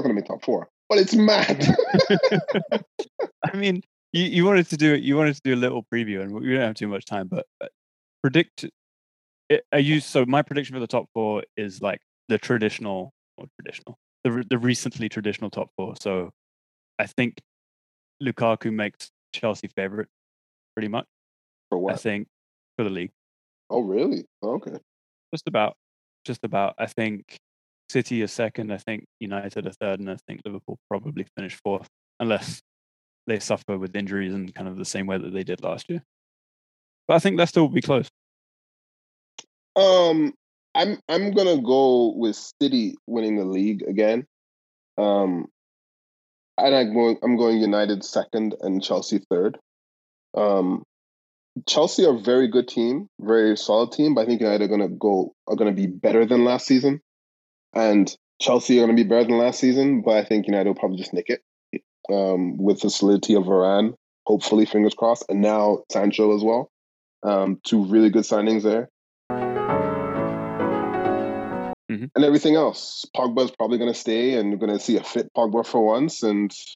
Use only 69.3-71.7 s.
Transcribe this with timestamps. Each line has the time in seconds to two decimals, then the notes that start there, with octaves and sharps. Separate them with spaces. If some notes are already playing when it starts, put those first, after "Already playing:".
Already playing: B2 G#3 B3 F#4
69.41 F#4
69.56 G#4
69.69 F#2 D3 G#3 C#4 A4
70.14 A2 E3 A3 C#4
70.60 A2 F#3 C#4 B4
70.72 G#4
70.82 F#4
70.94 F#4
71.05 A2 G#3 C#4 F#4
71.51 F#3 B3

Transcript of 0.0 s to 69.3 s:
not going to be top four. But it's mad. I mean, you, you wanted to do it. You wanted to do a little preview, and we don't have too much time. But, but predict. It, are you so? My prediction for the top four is like the traditional or traditional, the the recently traditional top four. So, I think Lukaku makes Chelsea favorite, pretty much. For what? I think for the league, Oh, really? Okay. just about, just about. I think City is second. I think United are third, and I think Liverpool probably finish fourth, unless they suffer with injuries and kind of the same way that they did last year. But I think Leicester will be close. Um, I'm I'm gonna go with City winning the league again. Um, and I'm going I'm going United second and Chelsea third. Um, Chelsea are a very good team, very solid team, but I think United are gonna go are gonna be better than last season, and Chelsea are gonna be better than last season. But I think United will probably just nick it. Um, with the solidity of Varane, hopefully, fingers crossed, and now Sancho as well. Um, two really good signings there